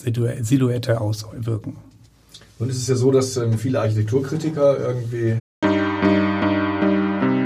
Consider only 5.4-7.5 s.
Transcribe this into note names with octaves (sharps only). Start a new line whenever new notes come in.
G2 G3 D#4
G2 G3 D#4
G2 G3 D#4
G2 G3 D#4
C3 G3 C4 D#4